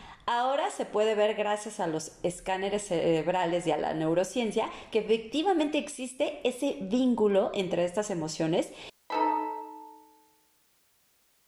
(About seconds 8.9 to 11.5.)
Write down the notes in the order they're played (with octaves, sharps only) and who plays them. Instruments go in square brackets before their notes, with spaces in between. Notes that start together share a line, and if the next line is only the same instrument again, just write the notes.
[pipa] D#4 A4 B5